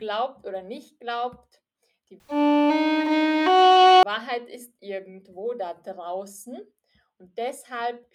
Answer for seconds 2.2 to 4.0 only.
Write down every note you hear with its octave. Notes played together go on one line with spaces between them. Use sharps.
D4
D#4
D#4
F#4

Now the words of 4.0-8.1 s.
Wahrheit ist irgendwo da draußen. Und deshalb